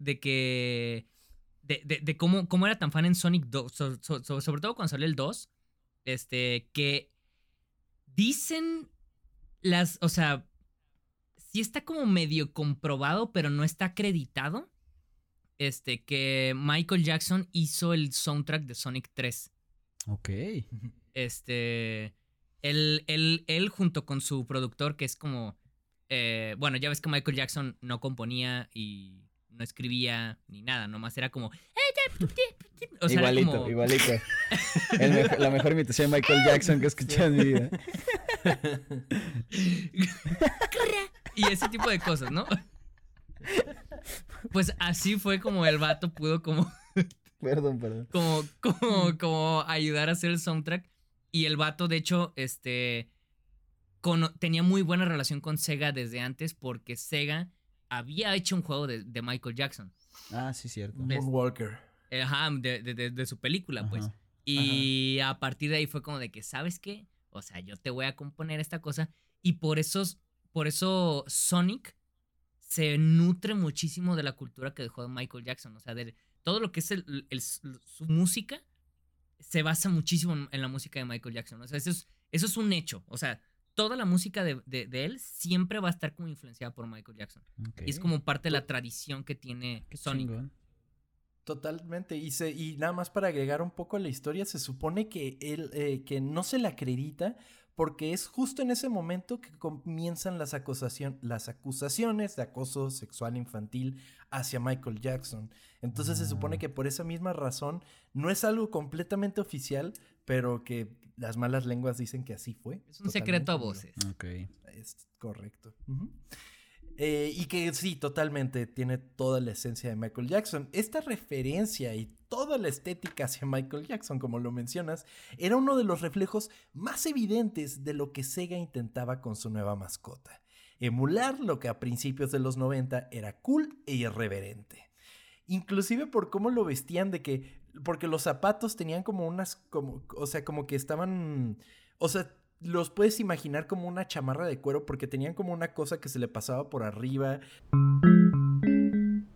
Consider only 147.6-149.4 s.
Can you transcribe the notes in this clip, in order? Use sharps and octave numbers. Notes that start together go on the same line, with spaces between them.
C#3
F3 G#3
C#3
G#3 C#4
G#3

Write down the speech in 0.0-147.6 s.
De que de, cómo, cómo, era tan fan en Sonic 2, sobre todo cuando salió el 2, este, que Dicen las, o sea, sí está como medio comprobado, pero no está acreditado. Este, que Michael Jackson hizo el soundtrack de Sonic 3. Ok. Este, él, él, él junto con su productor, que es como, eh, bueno, ya ves que Michael Jackson no componía y no escribía ni nada, nomás era como... igualito, igualito. la mejor imitación de Michael Jackson que he escuchado en mi vida. y ese tipo de cosas, ¿no? Pues así fue como el vato pudo como... Perdón, perdón. Como, como, como ayudar a hacer el soundtrack. Y el vato, de hecho, este... tenía muy buena relación con Sega desde antes porque Sega había hecho un juego de, Michael Jackson. Ah, sí, cierto. Moonwalker. Ajá, de, su película, pues. Y a partir de ahí fue como de que, ¿sabes qué? O sea, yo te voy a componer esta cosa. Y por eso, por eso Sonic se nutre muchísimo de la cultura que dejó Michael Jackson. O sea, de todo lo que es su música se basa muchísimo en, la música de Michael Jackson. O sea, eso es, eso es un hecho. O sea, toda la música de, él siempre va a estar como influenciada por Michael Jackson. Y es como parte de la tradición que tiene Sonic. Totalmente. Y, se, y nada más para agregar un poco a la historia, se supone que él eh, que no se le acredita porque es justo en ese momento que comienzan las, acusación, las acusaciones de acoso sexual infantil hacia Michael Jackson. Entonces se supone ah. que por esa misma razón no es algo completamente oficial, pero que las malas lenguas dicen que así fue. Es un secreto a voces. Ok. Es correcto. Eh, y que sí, totalmente tiene toda la esencia de Michael Jackson. Esta referencia y toda la estética hacia Michael Jackson, como lo mencionas, era uno de los reflejos más evidentes de lo que Sega intentaba con su nueva mascota. Emular lo que a principios de los 90 era cool e irreverente. Inclusive por cómo lo vestían de que... Porque los zapatos tenían como unas... Como, o sea, como que estaban... O sea, los puedes imaginar como una chamarra de cuero porque tenían como una cosa que se le pasaba por arriba,